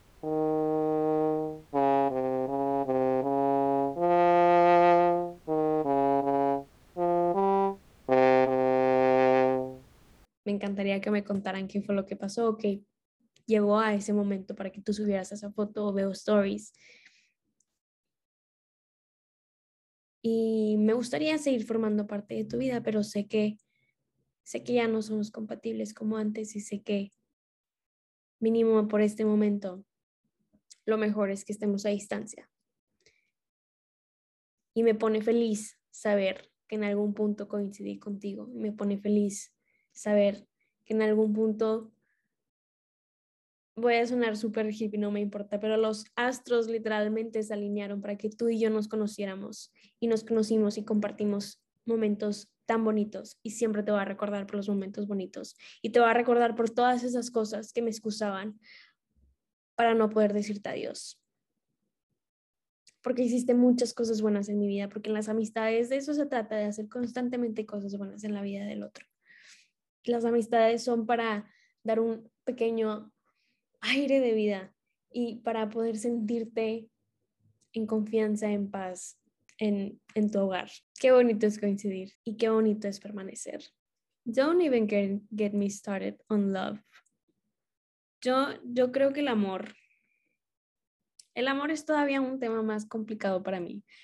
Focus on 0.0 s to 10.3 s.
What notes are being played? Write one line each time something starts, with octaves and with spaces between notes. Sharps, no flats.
D#3
C#3
C3
C#3
C3
C#3
F3
D#3
C#3
C#3
F3
G3
C3
C3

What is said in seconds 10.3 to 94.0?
me encantaría que me contaran qué fue lo que pasó, qué llegó a ese momento para que tú subieras esa foto o veo stories. Y me gustaría seguir formando parte de tu vida, pero sé que sé que ya no somos compatibles como antes y sé que mínimo por este momento lo mejor es que estemos a distancia. Y me pone feliz saber que en algún punto coincidí contigo. Me pone feliz saber que en algún punto voy a sonar súper hippie, no me importa, pero los astros literalmente se alinearon para que tú y yo nos conociéramos y nos conocimos y compartimos momentos tan bonitos y siempre te voy a recordar por los momentos bonitos y te voy a recordar por todas esas cosas que me excusaban para no poder decirte adiós porque hiciste muchas cosas buenas en mi vida, porque en las amistades de eso se trata, de hacer constantemente cosas buenas en la vida del otro. Las amistades son para dar un pequeño aire de vida y para poder sentirte en confianza, en paz, en, en tu hogar. Qué bonito es coincidir y qué bonito es permanecer. Don't even get, get me started on love. Yo, yo creo que el amor el amor es todavía un tema más complicado para mí.